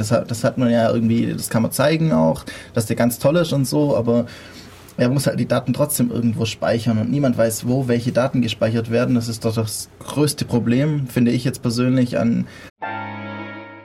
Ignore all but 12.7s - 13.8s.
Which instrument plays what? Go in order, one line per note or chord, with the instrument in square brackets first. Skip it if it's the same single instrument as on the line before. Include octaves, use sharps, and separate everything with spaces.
[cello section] G#2 A#4 C#5 [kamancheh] C#4 E4 [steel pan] F5 G5 A5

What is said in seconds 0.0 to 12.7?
Das hat, das hat man ja irgendwie, das kann man zeigen auch, dass der ganz toll ist und so, aber er muss halt die Daten trotzdem irgendwo speichern und niemand weiß, wo welche Daten gespeichert werden. Das ist doch das größte Problem, finde ich jetzt persönlich, an